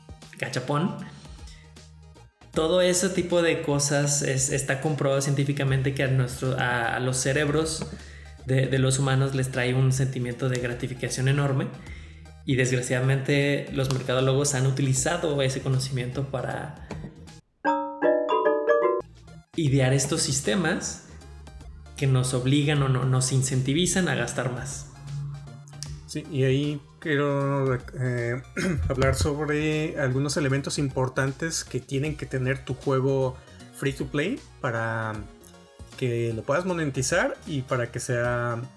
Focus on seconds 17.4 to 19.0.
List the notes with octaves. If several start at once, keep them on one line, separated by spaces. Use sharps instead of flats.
D4 C#5 A#5 D#6 E6
D4 D#4 F4 B4 D5 D#5
F#4 A4 B5 D#6
D#4 A4 D5
A#4 D5 D6
F4 F#4 B4